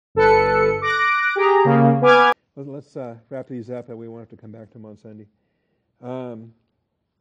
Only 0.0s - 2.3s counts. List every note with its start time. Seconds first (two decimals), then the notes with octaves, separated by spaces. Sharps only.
0.15 G1 A4 B4 C#7
0.82 D6 F#6 A#6 D7
1.36 G4 G#4 A#5
1.65 C#3 A#3
2.01 B3 B4 G#5 D6 F6 G#6